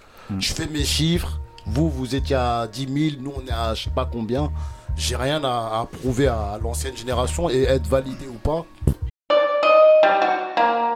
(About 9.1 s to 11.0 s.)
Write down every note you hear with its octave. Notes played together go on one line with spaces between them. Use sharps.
D5
D#5
G3
F#4
A#3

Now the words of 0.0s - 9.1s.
Hmm. Je fais mes chiffres. Vous, vous étiez à 10 000, nous on est à je sais pas combien. J'ai rien à, à prouver à l'ancienne génération et être validé ou pas.